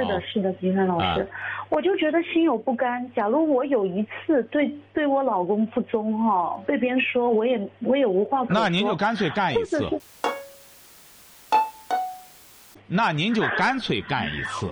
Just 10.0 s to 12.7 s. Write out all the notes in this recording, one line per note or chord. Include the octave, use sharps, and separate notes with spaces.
C#5
A5
F#5